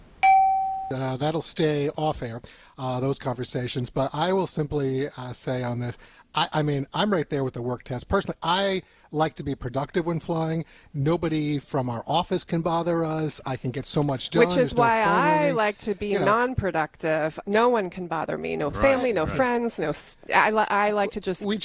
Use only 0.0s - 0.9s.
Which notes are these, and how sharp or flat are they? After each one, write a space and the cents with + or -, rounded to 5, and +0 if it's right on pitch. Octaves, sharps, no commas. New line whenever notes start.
G5 -30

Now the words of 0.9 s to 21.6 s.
Uh, that'll stay off air, uh, those conversations. But I will simply uh, say on this, I, I, mean, I'm right there with the work test. Personally, I like to be productive when flying. Nobody from our office can bother us. I can get so much done. Which is There's why no I like to be you know. non-productive. No one can bother me. No right, family, no right. friends. No. I, li- I like to just we relax.